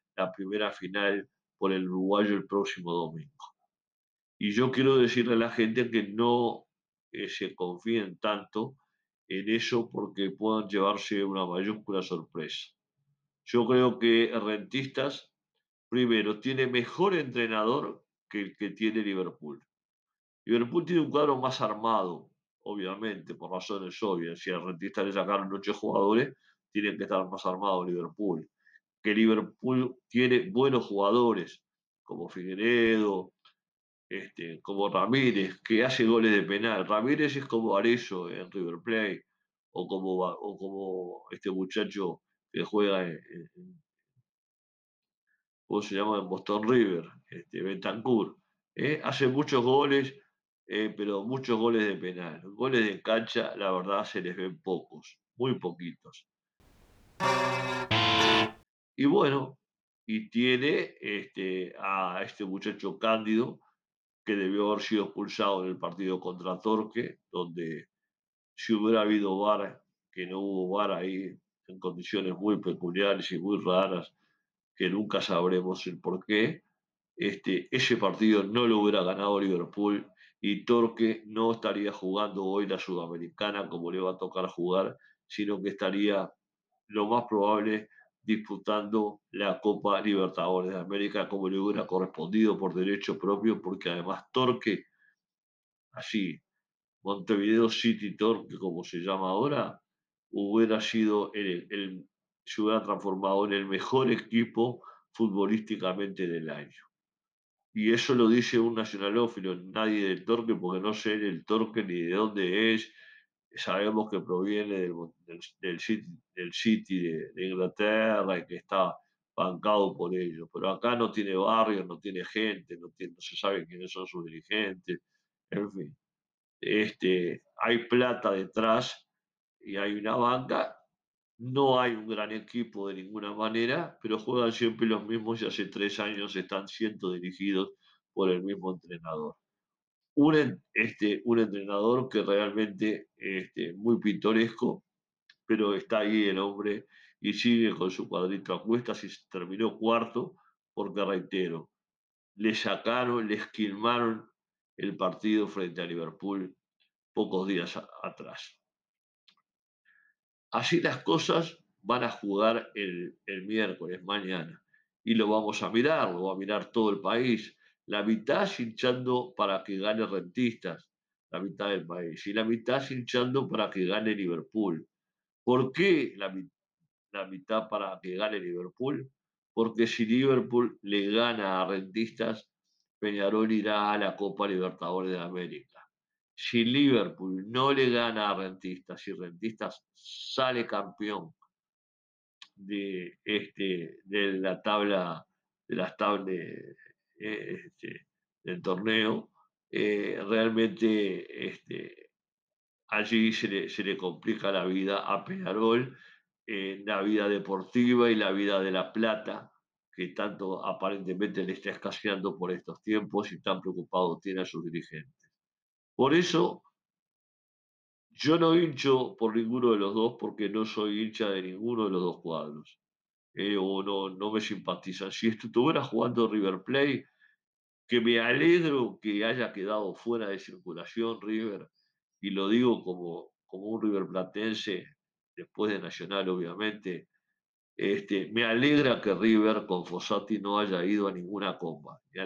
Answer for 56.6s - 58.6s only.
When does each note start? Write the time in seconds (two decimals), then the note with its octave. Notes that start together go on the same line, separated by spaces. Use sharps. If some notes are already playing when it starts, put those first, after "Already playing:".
57.20 B2 F#3
57.91 A2 F4
58.19 A#2 A4